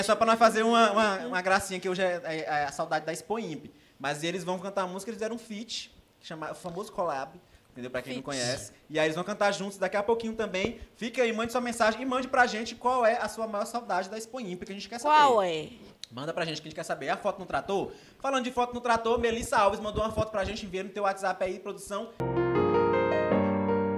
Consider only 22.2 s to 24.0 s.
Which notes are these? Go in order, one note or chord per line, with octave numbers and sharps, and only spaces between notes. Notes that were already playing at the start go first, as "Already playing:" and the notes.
Already playing: C2 C3 F3 A#4
F4
G2 F3 A#3 G#4
A#4
C5
D#5
G2 G3 A#3 C#5
A#4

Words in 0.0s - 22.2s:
só pra nós fazer uma, uma, uma gracinha, que hoje é, é- é a saudade da Expo Imp. Mas eles vão cantar a música, eles fizeram um feat, chama, o famoso collab. Entendeu? Pra quem não conhece. E aí eles vão cantar juntos daqui a pouquinho também. Fica aí, mande sua mensagem e mande pra gente qual é a sua maior saudade da Expo Imp, que a gente quer saber. Qual é? Manda pra gente que a gente quer saber. A foto no trator? Falando de foto no trator, Melissa Alves mandou uma foto pra gente, enviou no teu WhatsApp aí, produção.